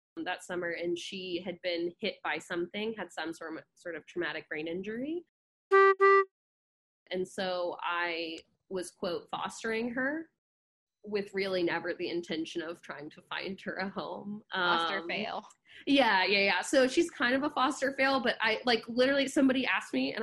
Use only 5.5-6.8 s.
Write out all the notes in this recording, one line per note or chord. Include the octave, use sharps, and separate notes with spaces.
G4
G4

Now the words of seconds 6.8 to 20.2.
And so i was quote fostering her with really never the intention of trying to find her a home. Foster um, fail. Yeah, yeah, yeah. So she's kind of a foster fail, but I like literally somebody asked me and